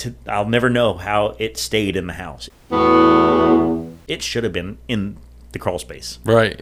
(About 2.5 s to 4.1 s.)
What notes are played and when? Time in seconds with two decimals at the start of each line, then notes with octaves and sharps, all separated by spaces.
2.72 E2 A2 B3 F#4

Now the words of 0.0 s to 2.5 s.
I'll never know how it stayed in the house.